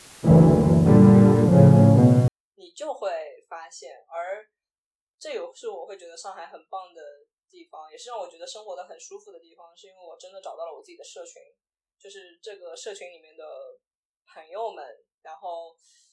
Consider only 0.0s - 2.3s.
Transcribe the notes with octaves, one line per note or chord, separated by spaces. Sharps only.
F#1 D2 E3
A#2 D3 G3
A2 C#3 F3
B2